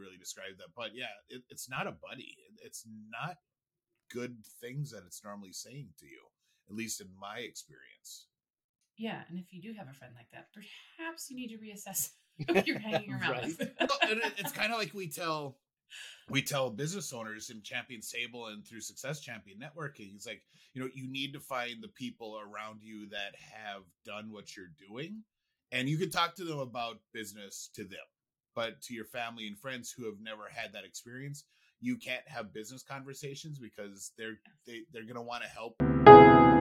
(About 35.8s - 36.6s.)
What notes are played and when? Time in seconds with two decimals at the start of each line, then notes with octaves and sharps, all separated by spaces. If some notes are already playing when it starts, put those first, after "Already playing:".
Already playing: D2 C3 E3 B3 E4
36.06 D2 C3 E3 B3 E4 G#4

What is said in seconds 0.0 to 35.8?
really described that. But yeah, it, it's not a buddy. It- It's not good things that it's normally saying to you, at least in my experience. Yeah, and if you do have a friend like that, perhaps you need to reassess You're hanging your mouth. Right. Well, it's kind of like we tell we tell business owners in champion stable and through success champion networking it's like you know you need to find the people around you that have done what you're doing and you can talk to them about business to them. But to your family and friends who have never had that experience you can't have business conversations because they're they, they're going to want to help